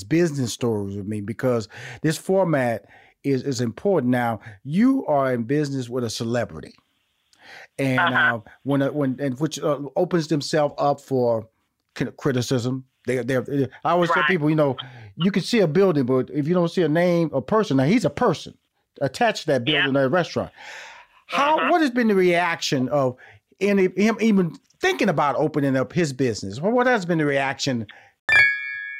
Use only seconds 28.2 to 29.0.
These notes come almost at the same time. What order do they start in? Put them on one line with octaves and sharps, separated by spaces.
A6 D7 G#6 C#7